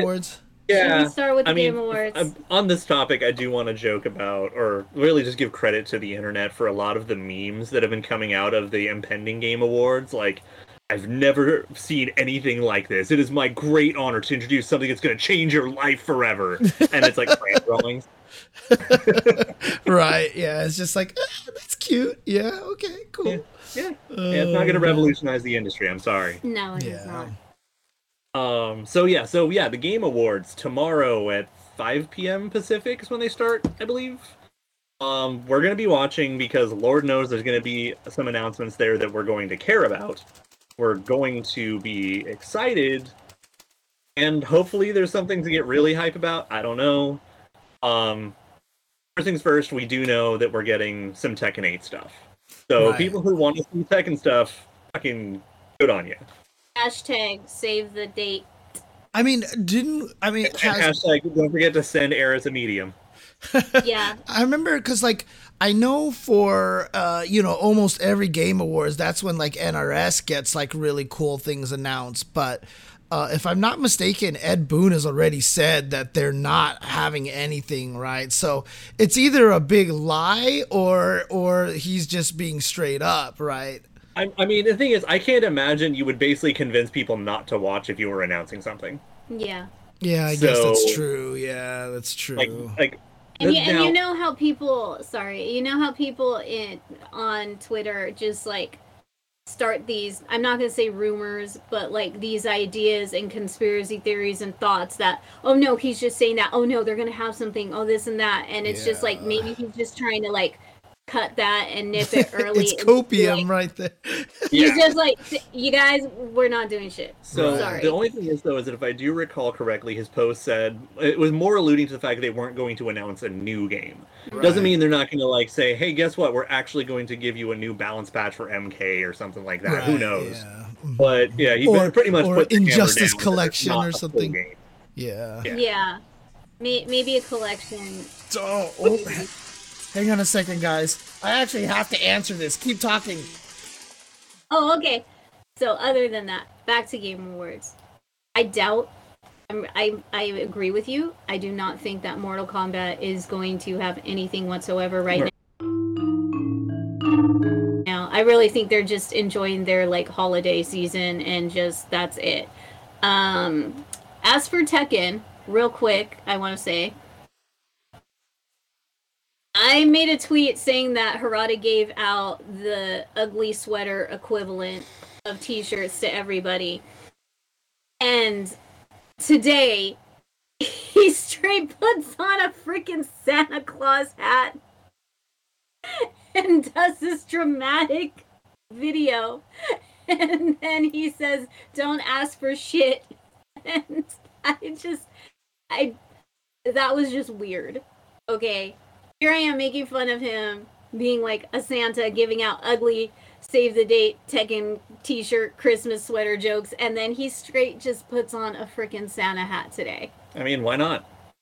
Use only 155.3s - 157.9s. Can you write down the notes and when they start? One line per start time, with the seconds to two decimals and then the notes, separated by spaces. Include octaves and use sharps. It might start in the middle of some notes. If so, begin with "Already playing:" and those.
155.60 G#2 E4
155.96 F3 D#4
156.33 A2 C#4
156.69 E3
157.01 D#4
157.05 A2 D4
157.43 E3 G#4